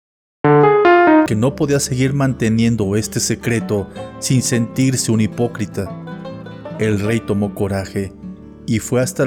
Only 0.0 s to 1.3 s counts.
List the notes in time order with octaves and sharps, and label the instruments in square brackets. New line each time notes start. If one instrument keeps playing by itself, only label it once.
[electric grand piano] D3
G#4
F4
D#4